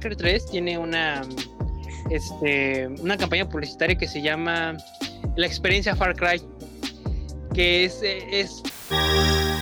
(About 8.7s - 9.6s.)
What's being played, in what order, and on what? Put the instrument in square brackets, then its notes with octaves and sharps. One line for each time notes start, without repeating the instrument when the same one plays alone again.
[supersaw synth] D#2 G4 G#6 A#6